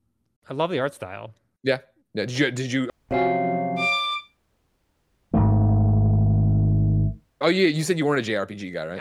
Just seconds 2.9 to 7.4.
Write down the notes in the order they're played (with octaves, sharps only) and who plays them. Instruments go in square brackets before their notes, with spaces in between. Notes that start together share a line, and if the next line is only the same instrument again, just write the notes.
[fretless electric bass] C3 [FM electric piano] F3 F#3 C#4 [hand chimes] C#5 F5 C7
[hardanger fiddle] D6
[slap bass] G#1 G#2 D#3 A3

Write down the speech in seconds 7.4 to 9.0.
Oh, yeah. You said you weren't a JRPG guy, right?